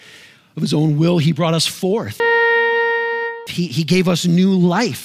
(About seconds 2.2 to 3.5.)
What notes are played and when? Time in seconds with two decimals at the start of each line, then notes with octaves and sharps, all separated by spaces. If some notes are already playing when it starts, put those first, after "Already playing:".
Already playing: A#4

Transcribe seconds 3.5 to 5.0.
He, he gave us new life.